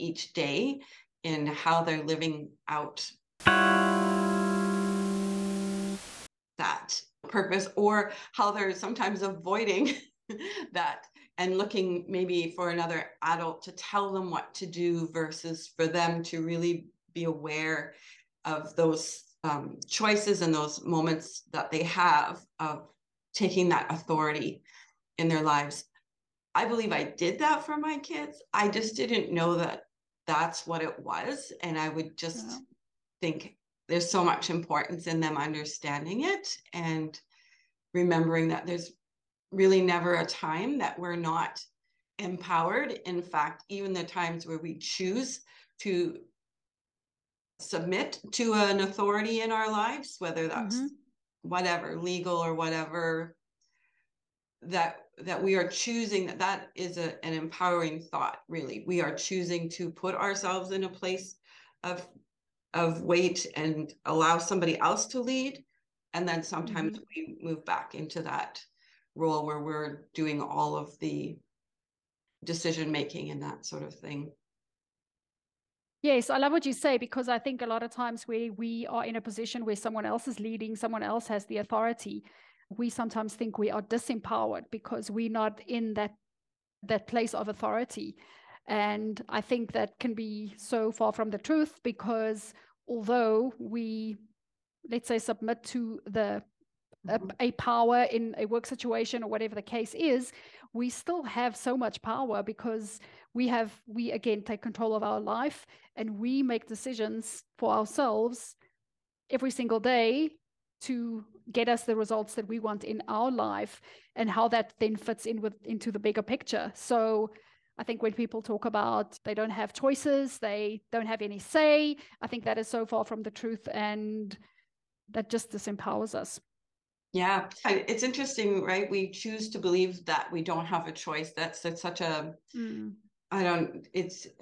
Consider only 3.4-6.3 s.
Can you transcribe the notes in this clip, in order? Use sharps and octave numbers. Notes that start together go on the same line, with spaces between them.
G3 E4 F4 C#5 F#5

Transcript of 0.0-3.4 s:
each day in how they're living out